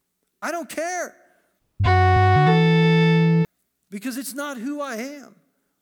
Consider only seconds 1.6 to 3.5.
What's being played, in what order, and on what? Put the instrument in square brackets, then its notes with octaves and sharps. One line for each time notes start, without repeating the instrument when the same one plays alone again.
[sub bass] G2
[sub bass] F#2 [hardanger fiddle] F#4
[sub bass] G2
D3
[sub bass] E3 [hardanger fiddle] A4